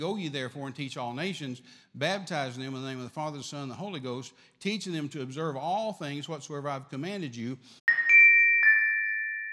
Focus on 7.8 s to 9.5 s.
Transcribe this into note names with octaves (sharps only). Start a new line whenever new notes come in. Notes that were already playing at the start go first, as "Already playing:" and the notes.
A#6
D7
A6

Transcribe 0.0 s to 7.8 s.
Go ye therefore and teach all nations, baptizing them in the name of the Father, the Son, and the Holy Ghost, teaching them to observe all things whatsoever I've commanded you.